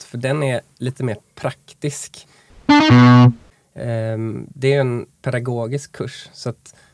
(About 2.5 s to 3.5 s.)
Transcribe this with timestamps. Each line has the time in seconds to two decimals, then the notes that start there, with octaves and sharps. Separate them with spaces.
2.69 D4
2.80 D#4
2.91 B2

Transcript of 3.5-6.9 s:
Ehm, det är en pedagogisk kurs. Så att